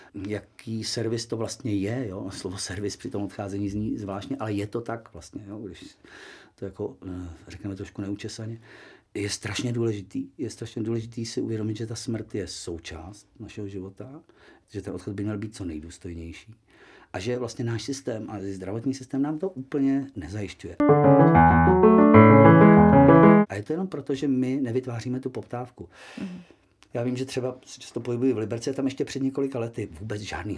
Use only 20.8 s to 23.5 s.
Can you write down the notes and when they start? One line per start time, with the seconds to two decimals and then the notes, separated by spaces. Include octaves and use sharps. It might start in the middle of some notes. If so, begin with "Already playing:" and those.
Already playing: D4
20.89 D3
21.04 C#3
21.19 E3
21.35 E2
21.50 E2
21.67 F#3
21.83 A3
21.98 D4
22.14 A2
22.30 C#3
22.45 E3
22.61 G#3
22.77 E2
22.93 C#3
23.08 E3
23.23 G#3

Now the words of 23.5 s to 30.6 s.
A je to jenom proto, že my nevytváříme tu poptávku. Mm. Já vím, že třeba často pohybuji v Liberci, tam ještě před několika lety vůbec žádný